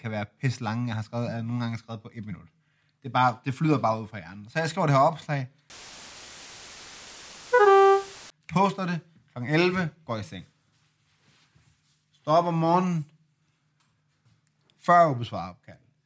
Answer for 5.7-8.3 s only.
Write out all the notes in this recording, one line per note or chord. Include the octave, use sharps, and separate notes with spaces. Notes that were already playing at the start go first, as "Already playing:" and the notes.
B4
G#4
G4